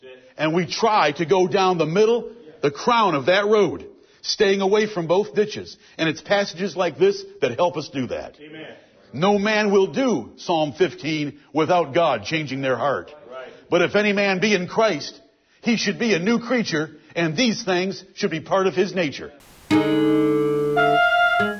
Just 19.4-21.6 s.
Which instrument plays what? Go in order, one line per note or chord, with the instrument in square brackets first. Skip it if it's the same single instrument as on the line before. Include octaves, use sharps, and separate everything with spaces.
[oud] D3 G#3 D#4
[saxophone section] E5 F5
[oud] G#3